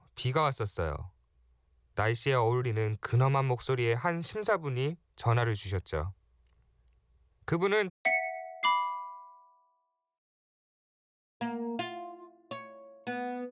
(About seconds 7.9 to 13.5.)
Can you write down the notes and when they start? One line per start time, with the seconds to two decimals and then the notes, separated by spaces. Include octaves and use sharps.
8.05 E5 F#5 B6 C#7
8.63 B5 D6 C7
11.41 A#3
11.79 F4
12.51 C#5
13.07 B3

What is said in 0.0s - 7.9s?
비가 왔었어요. 날씨에 어울리는 근엄한 목소리의 한 심사분이 전화를 주셨죠. 그분은